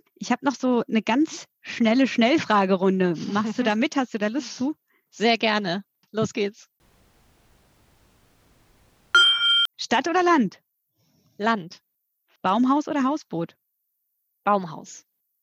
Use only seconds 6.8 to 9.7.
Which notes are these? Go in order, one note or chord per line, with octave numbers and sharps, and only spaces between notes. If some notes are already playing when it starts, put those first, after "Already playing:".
F6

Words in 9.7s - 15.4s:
Stadt oder Land? Land. Baumhaus oder Hausboot? Baumhaus.